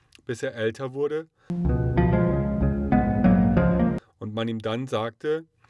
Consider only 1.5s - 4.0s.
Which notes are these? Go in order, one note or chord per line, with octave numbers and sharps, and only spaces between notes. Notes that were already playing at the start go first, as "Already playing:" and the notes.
Already playing: F3
C#2 B2
C#2 B2 F3
F3 G#3
C#2 C#3
C#2 C#3
A#1 G#2 G#3 B3
A#1 G#2 F#3 A#3
C#2 C#3 F3 G#3
A#3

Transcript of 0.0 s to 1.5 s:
bis er älter wurde